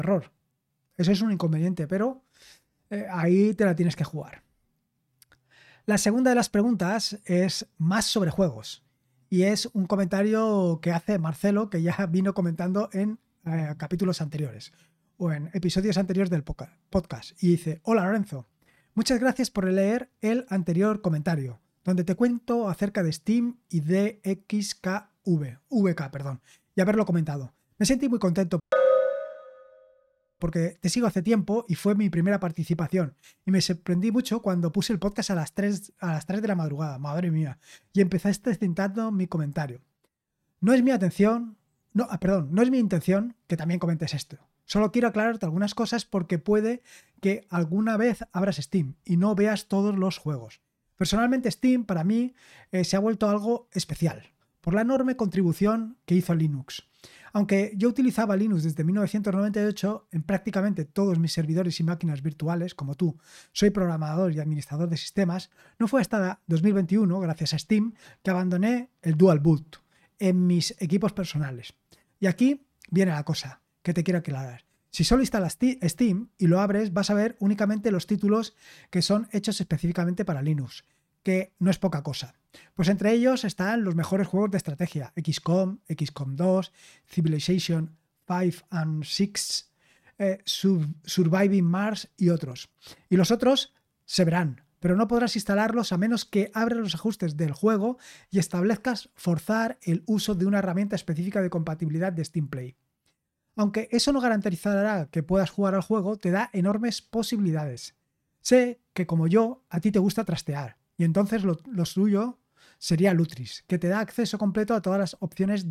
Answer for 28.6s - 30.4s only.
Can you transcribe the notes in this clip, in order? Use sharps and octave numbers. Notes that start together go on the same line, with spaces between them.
C5 C#5 D#5 D#6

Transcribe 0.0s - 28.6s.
error. Eso es un inconveniente, pero ahí te la tienes que jugar. La segunda de las preguntas es más sobre juegos y es un comentario que hace Marcelo que ya vino comentando en eh, capítulos anteriores o en episodios anteriores del podcast y dice, hola Lorenzo, muchas gracias por leer el anterior comentario donde te cuento acerca de Steam y de XKV, perdón, y haberlo comentado. Me sentí muy contento